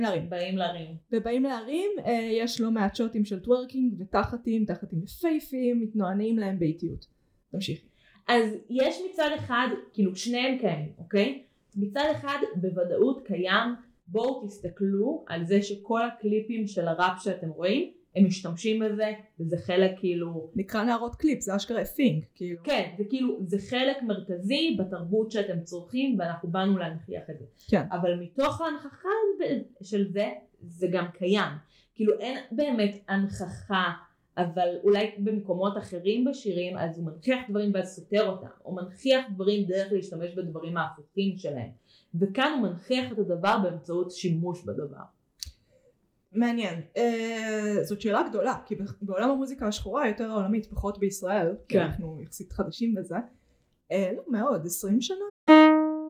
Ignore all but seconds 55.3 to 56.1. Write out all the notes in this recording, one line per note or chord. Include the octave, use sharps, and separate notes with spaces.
D#4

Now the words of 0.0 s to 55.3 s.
להרים. באים להרים. ובאים להרים, אה, יש לא מעט שוטים של טוורקינג ותחתים, תחתים יפהפיים, מתנוענים להם באיטיות. תמשיכי. אז יש מצד אחד, כאילו שניהם קיימים, אוקיי? מצד אחד בוודאות קיים, בואו תסתכלו על זה שכל הקליפים של הראפ שאתם רואים, הם משתמשים בזה, וזה חלק כאילו, נקרא נערות קליפ, זה אשכרה thing, כאילו. כן, זה כאילו, זה חלק מרכזי בתרבות שאתם צורכים, ואנחנו באנו להנכיח את זה. כן. אבל מתוך ההנכחה של זה, זה גם קיים. כאילו אין באמת הנכחה, אבל אולי במקומות אחרים בשירים, אז הוא מנכיח דברים ואז סותר אותם, או מנכיח דברים דרך להשתמש בדברים ההפוכים שלהם. וכאן הוא מנכיח את הדבר באמצעות שימוש בדבר. מעניין. אה, זאת שאלה גדולה, כי בעולם המוזיקה השחורה יותר העולמית, פחות בישראל, כי כן. אנחנו יחסית חדשים בזה. אה, לא מאוד, 20 שנה